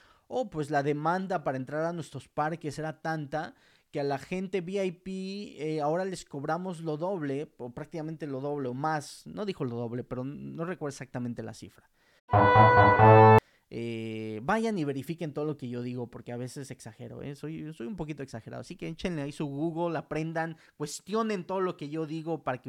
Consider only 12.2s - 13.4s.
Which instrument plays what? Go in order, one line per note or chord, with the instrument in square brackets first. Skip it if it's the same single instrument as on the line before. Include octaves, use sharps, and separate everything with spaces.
[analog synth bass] G#2 [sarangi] B4
[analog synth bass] A2
G#2
[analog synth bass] A2 [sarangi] A4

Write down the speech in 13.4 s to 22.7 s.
Eh, vayan y verifiquen todo lo que yo digo, porque a veces exagero, ¿eh? soy, soy un poquito exagerado. Así que échenle ahí su Google, aprendan, cuestionen todo lo que yo digo para que